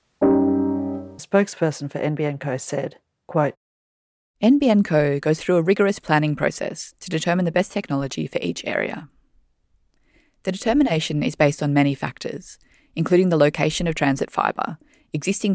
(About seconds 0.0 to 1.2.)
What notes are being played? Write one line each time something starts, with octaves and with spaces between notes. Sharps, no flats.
F#2 G3 D#4 G4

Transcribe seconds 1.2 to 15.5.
spokesperson for NBN Co said, quote, NBN Co goes through a rigorous planning process to determine the best technology for each area. The determination is based on many factors, including the location of transit fibre, existing